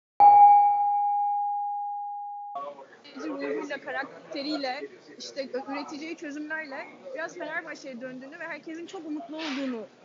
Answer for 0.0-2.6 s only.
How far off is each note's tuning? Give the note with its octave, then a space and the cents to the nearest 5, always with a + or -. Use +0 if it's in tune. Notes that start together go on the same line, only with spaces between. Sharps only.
G#5 -25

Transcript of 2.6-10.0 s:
ruhuyla, karakteriyle, işte üreteceği çözümlerle biraz Fenerbahçe'ye döndüğünü ve herkesin çok umutlu olduğunu